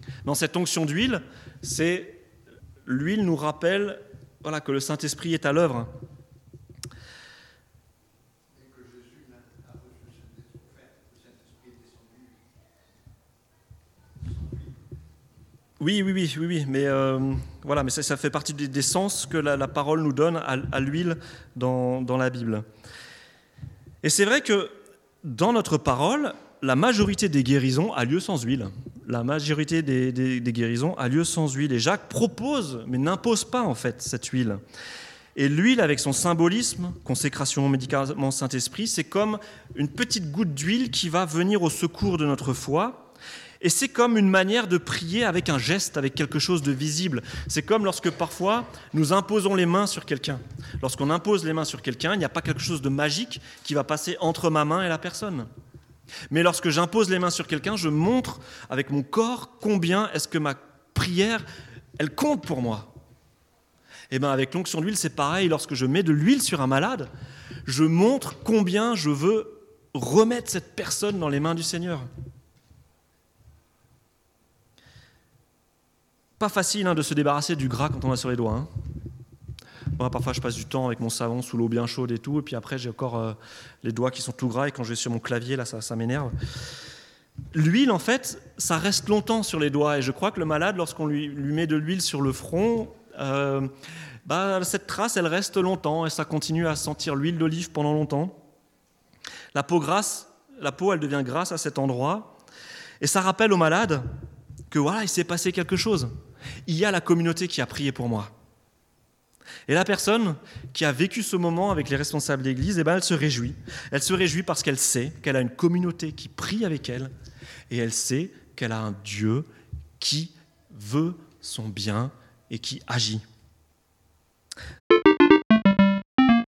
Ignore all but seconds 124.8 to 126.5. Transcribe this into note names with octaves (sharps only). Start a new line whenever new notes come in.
F4 A4
D#4 G4
D4 F4
D#4 G4
A3
G3
G3
C4
A#3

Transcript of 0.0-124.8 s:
Dans cette onction d'huile, c'est l'huile nous rappelle voilà, que le Saint-Esprit est à l'œuvre. Oui, oui, oui, oui, oui, mais euh, voilà, mais ça, fait partie des, sens que la, parole nous donne à, l'huile dans, la Bible. Et c'est vrai que dans notre parole, la majorité des guérisons a lieu sans huile. La majorité des, guérisons a lieu sans huile. Et Jacques propose, mais n'impose pas en fait cette huile. Et l'huile, avec son symbolisme, consécration, médicament, Saint-Esprit, c'est comme une petite goutte d'huile qui va venir au secours de notre foi et c'est comme une manière de prier avec un geste, avec quelque chose de visible. C'est comme lorsque parfois nous imposons les mains sur quelqu'un. Lorsqu'on impose les mains sur quelqu'un, il n'y a pas quelque chose de magique qui va passer entre ma main et la personne. Mais lorsque j'impose les mains sur quelqu'un, je montre avec mon corps combien est-ce que ma prière, elle compte pour moi. Et eh bien avec l'onction d'huile, c'est pareil. Lorsque je mets de l'huile sur un malade, je montre combien je veux remettre cette personne dans les mains du Seigneur. Pas facile hein, de se débarrasser du gras quand on a sur les doigts. Hein. Moi, parfois, je passe du temps avec mon savon sous l'eau bien chaude et tout, et puis après, j'ai encore euh, les doigts qui sont tout gras, et quand je vais sur mon clavier, là, ça, m'énerve. L'huile, en fait, ça reste longtemps sur les doigts, et je crois que le malade, lorsqu'on lui, lui, met de l'huile sur le front, euh, bah, cette trace, elle reste longtemps, et ça continue à sentir l'huile d'olive pendant longtemps. La peau grasse, la peau, elle devient grasse à cet endroit, et ça rappelle au malade que voilà, il s'est passé quelque chose. Il y a la communauté qui a prié pour moi. Et la personne qui a vécu ce moment avec les responsables d'église, eh ben, elle se réjouit. Elle se réjouit parce qu'elle sait qu'elle a une communauté qui prie avec elle et elle sait qu'elle a un Dieu qui veut son bien et qui agit.